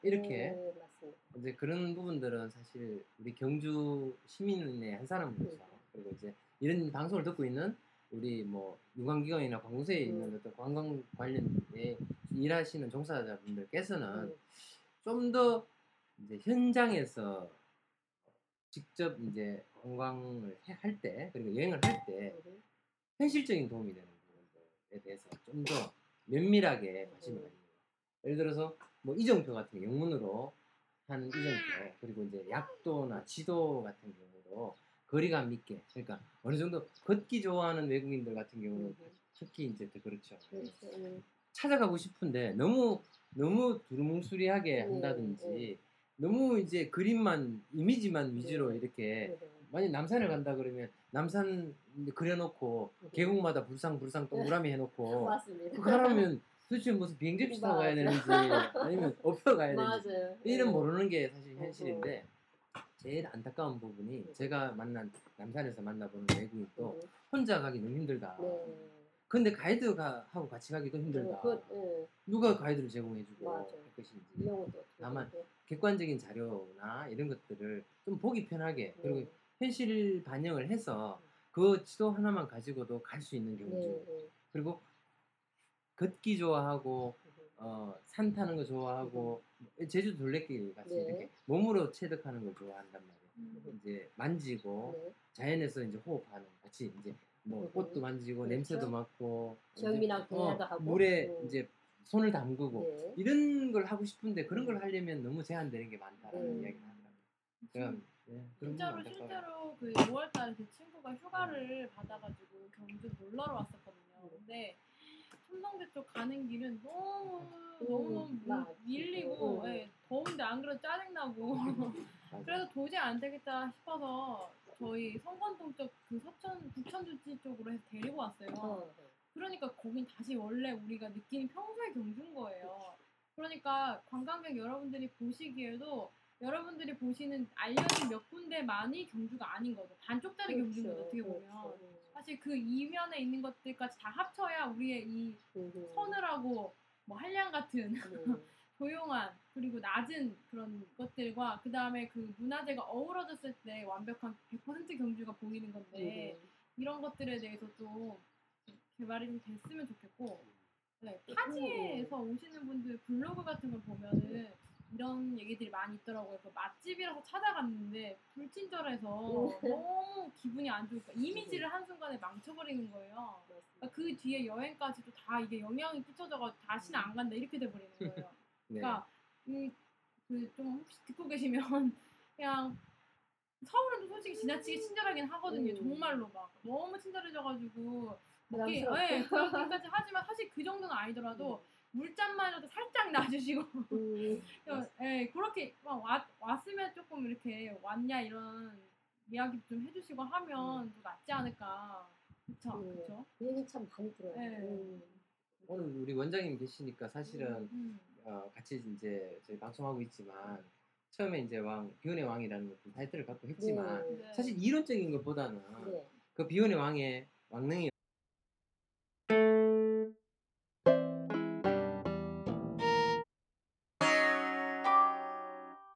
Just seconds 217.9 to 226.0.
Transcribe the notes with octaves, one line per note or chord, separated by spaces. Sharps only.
A3
E3 C4 C5 D5 E5
G#3 E4
F#2 B2 G3 D4 G4
E2 G3
D#1 A1
A#4
F#3 C#4 D#4
G4 B5 D6